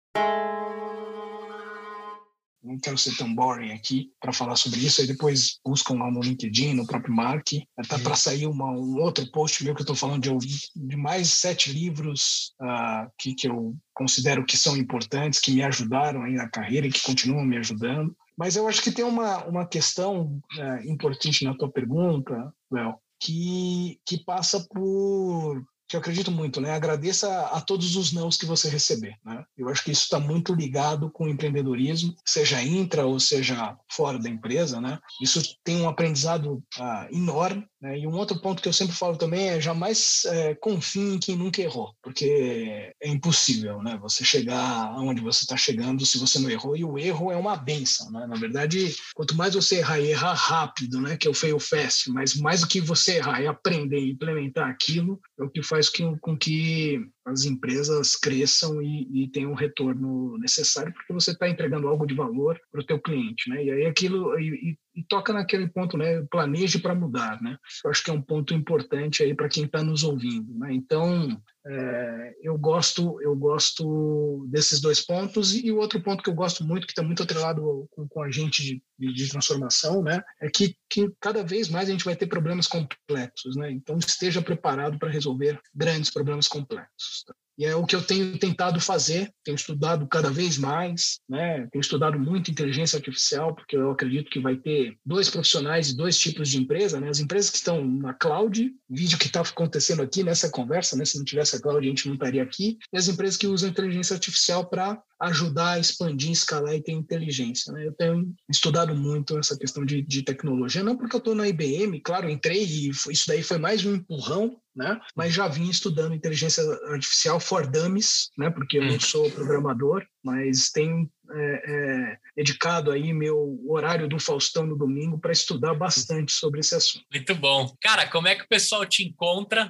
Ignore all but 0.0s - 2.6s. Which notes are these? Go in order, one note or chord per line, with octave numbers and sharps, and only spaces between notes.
G#3 A3